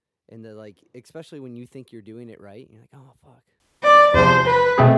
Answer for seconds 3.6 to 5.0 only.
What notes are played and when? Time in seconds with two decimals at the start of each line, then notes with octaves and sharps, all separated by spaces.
3.83 D5
4.14 E2 C3 F3 C5
4.46 B4
4.78 B2 A3 C4 G#4